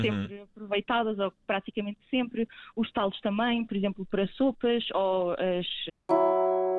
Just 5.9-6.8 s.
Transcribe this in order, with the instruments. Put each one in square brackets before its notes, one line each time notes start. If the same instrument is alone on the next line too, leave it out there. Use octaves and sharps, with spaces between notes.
[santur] F#3 E4